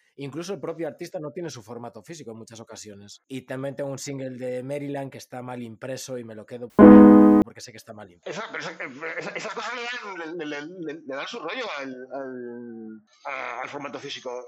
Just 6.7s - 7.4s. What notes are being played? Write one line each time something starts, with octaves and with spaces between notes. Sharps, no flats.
G#3 B3 D#4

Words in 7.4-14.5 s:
porque sé que está mal impreso. Esa- esa- esa- esas cosas le dan, le, le- le- dan su rollo al, al, al formato físico.